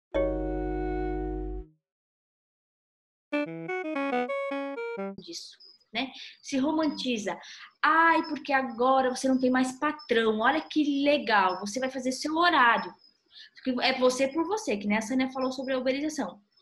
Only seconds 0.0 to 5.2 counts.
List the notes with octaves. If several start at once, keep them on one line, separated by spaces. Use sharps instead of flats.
G1 D#3 F#4 G4 C#5 D#5
D4
E3
F#4
D#4
C#4
B3
C#5
C#4
A#4
G3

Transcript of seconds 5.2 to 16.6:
disso. Né? Se romantiza. Ai, porque agora você não tem mais patrão. Olha que legal, você vai fazer seu horário. É você por você, que nem a Sânia falou sobre a uberização.